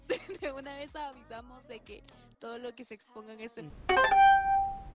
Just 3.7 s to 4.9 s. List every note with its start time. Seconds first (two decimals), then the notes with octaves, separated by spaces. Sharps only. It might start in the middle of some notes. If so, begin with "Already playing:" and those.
3.89 F#4
3.97 C5
4.04 A5
4.11 G5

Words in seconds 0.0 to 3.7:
de una vez avisamos de que todo lo que se exponga en este Ujú.